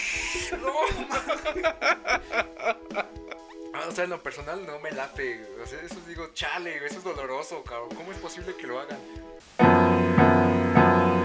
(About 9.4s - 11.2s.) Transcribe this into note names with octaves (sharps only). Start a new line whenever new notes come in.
F#2 F3 B3
F#2 F3 B3
F#2 F3 B3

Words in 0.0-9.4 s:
No, Ah, o sea, en lo personal no me late. güey. O sea, eso digo, chale, güey, eso es doloroso, cabrón. ¿Cómo es posible que lo hagan?